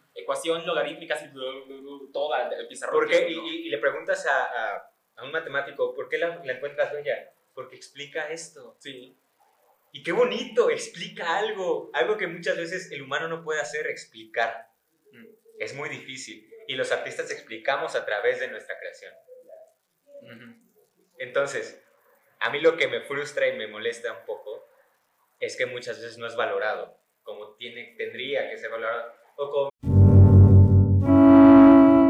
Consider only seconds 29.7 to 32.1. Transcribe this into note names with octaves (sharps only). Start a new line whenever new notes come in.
F#1 G2
C#4 E4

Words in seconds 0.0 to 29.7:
ecuación logarítmica, así, toda el pizarrón. ¿Por qué? Y, y- y le preguntas a, a- a un matemático, ¿por qué la, la encuentras bella? Porque explica esto. Sí. Y qué bonito, explica algo, algo que muchas veces el humano no puede hacer, explicar. Mm. Es muy difícil. Y los artistas explicamos a través de nuestra creación. Ujú. Entonces, a mí lo que me frustra y me molesta un poco es que muchas veces no es valorado como tiene, tendría que ser valorado o como